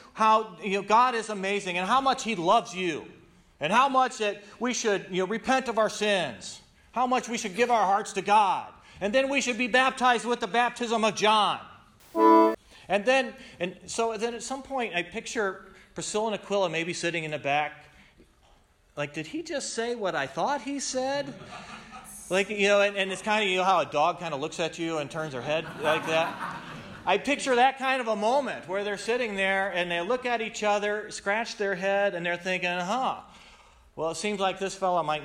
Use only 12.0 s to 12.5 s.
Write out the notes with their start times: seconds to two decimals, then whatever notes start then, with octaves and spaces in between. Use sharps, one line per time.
12.16 A3 D4 E4 A4 E5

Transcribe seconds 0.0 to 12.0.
how you know, God is amazing and how much He loves you, and how much that we should you know, repent of our sins, how much we should give our hearts to God, and then we should be baptized with the baptism of John.